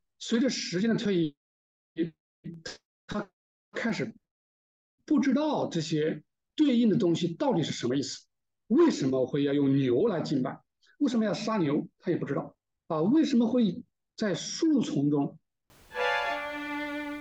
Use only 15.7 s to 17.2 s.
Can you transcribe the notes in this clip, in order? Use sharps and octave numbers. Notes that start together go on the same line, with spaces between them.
B4 C#5 D5 F5 G#5 A5
D4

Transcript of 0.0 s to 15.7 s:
随着时间的推移，他开始不知道这些对应的东西到底是什么意思。为什么会要用牛来敬拜？为什么要杀牛？他也不知道啊。为什么会在树丛中？